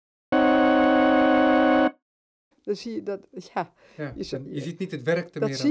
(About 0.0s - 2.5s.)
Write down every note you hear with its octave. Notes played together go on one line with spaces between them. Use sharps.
C4 D#4 C#5 F#5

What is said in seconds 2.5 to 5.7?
Dan zie je dat, ja, Ja, Je ziet niet het werk er dat meer zie